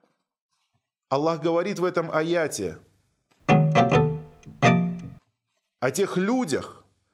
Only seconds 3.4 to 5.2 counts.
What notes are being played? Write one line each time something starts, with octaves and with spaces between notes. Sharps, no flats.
D#3 F#3 G#3 B3
F#3 A#3 C4 F4 G4
D#2 B3 A4
C3 F3 A#3 D#5 A5 D6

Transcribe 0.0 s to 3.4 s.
Аллах говорит в этом аяте